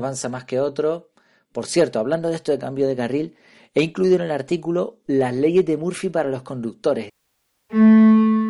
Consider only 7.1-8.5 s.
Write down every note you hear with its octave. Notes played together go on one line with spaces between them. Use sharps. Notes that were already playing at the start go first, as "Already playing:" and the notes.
A3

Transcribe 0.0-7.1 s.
avanza más que otro. Por cierto, hablando de esto de cambio de carril, he incluido en el artículo las leyes de Murphy para los conductores.